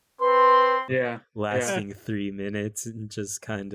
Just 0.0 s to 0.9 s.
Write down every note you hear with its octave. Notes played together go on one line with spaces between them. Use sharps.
C4 B4 C6